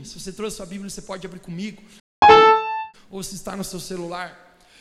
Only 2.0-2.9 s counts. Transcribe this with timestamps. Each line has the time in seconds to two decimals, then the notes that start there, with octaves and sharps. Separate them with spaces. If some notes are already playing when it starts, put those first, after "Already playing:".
2.22 G#5
2.29 A4 A5